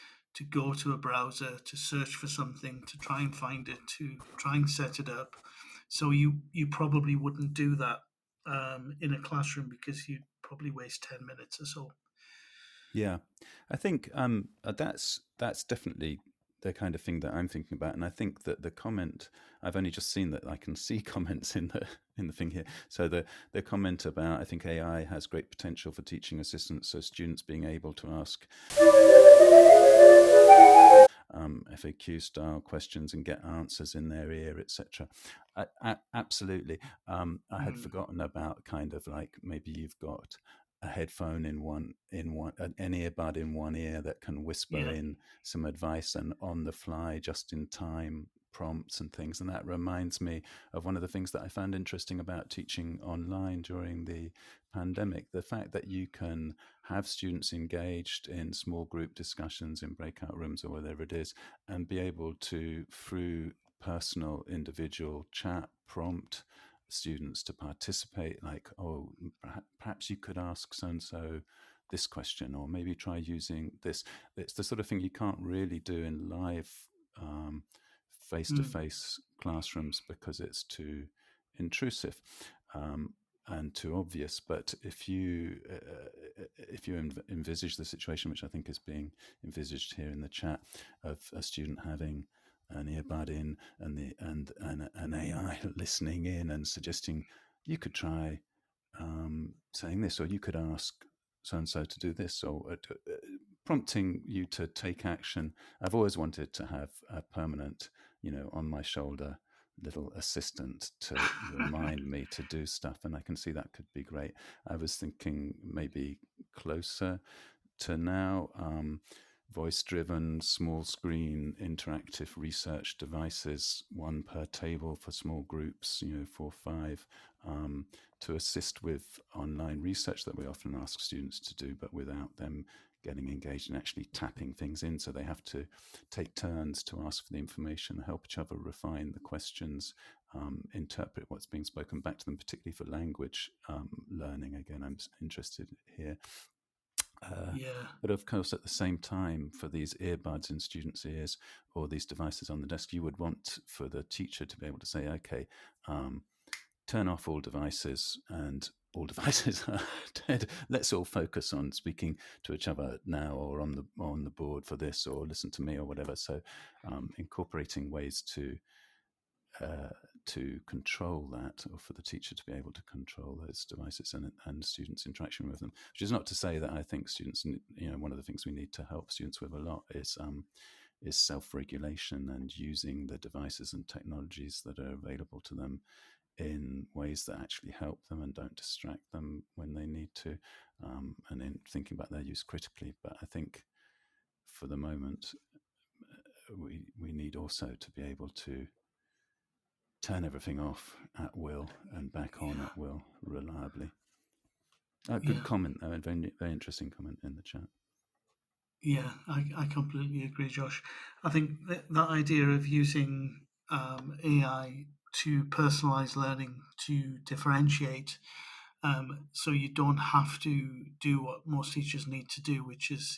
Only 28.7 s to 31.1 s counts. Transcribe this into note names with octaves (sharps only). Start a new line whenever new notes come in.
E4 D5
C#5
G4 C5 D5
D5
F4 D#5
E5
G#4 B4 F5
C#5
F4 D5
G#4 B4
G5
E4 F#5
G#5
A4 C5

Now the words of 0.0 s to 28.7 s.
to go to a browser, to search for something, to try and find it, to try and set it up. So you you probably wouldn't do that um, in a classroom because you'd probably waste ten minutes or so. Yeah, I think um, uh, that's that's definitely the kind of thing that I'm thinking about. And I think that the comment I've only just seen that I can see comments in the in the thing here. So the the comment about I think AI has great potential for teaching assistants, so students being able to ask